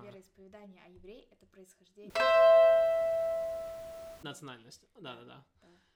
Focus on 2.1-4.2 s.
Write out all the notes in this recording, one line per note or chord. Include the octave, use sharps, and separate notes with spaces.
C5 E5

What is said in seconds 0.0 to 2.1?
вероисповедание, а еврей это происхождение.